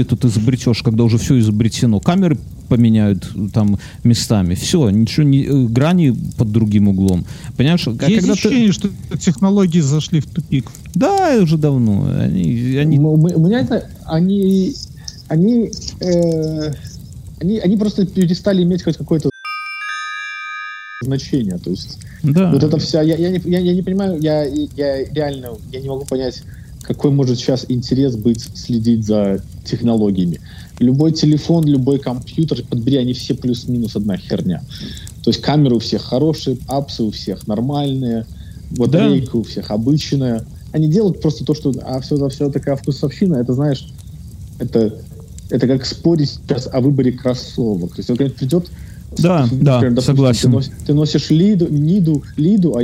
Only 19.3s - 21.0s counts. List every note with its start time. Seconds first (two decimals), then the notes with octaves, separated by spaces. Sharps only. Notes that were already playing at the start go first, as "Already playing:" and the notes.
Already playing: G6
19.45 D#6 D7
19.66 D7
19.81 G#6
19.89 G6 A6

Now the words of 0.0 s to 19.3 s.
тут изобретешь, когда уже все изобретено? Камеры поменяют э, там местами. Все, ничего не э, грани под другим углом. Понимаешь, а Есть когда ты- ощущение, что технологии зашли в тупик. Да, уже давно. Они, они... М- У меня это они они э, они, они просто перестали иметь хоть какое-то